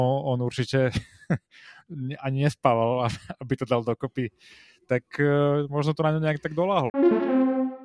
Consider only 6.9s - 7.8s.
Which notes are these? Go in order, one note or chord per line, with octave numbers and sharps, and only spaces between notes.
C#4
F4
A3
C#4
C4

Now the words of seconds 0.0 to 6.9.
on určite ani nespával, aby to dal dokopy. Tak uh, možno to na ňo nejak tak doláhlo.